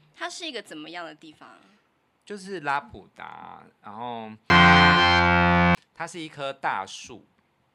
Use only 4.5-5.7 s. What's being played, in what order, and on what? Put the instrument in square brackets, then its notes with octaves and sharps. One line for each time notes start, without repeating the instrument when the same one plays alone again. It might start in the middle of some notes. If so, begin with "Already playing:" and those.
Already playing: [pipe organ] F2 D3 F3 G5 C6
F2 F3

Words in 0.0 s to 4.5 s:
它是一个怎么样的地方？就是拉普达，然后